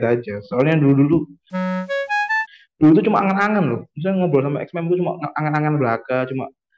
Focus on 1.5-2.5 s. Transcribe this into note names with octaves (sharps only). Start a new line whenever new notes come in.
F#3
C#5
G#5
A5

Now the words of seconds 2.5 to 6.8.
dulu tuh cuma angan-angan loh. Misalnya ngobrol sama X-Men itu cuma angan-angan belaka, cuma